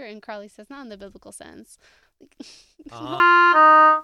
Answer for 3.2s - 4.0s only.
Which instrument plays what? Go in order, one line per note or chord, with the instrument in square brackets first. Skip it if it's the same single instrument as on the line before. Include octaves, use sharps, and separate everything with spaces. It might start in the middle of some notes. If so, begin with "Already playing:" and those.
Already playing: [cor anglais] F4
D#4